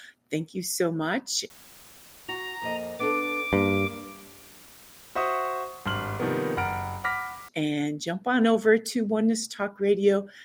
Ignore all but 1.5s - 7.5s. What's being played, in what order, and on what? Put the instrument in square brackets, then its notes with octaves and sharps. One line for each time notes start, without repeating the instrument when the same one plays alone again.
[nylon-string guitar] F#4 [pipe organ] A#5
[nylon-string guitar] F2 A#3 D#5
[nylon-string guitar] B3 D4 A4 [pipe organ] D6
[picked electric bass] G2 [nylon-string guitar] A#3
[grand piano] F#4 C5 E5 C#6 D#6
G#1 G2 C6 F6 F#7
C3 D#3 F3 G3 A#3 B3
F#1 F#5 A#5 B5 F6 D7
F#5 B5 D6 F6 A#6 B6